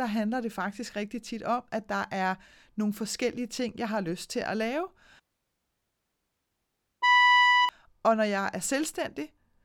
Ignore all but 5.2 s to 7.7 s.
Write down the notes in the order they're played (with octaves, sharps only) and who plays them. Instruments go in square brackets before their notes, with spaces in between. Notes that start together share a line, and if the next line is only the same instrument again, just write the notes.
[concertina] B5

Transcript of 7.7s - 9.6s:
Og når jeg er selvstændig,